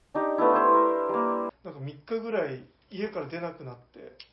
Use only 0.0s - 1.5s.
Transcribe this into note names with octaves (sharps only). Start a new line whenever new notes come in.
D4 D#4 G4
A3 B3 D4 E4
E4 G4 C5
A#4
G3 A#3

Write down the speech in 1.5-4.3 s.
なんか3日ぐらい家から出なくなって。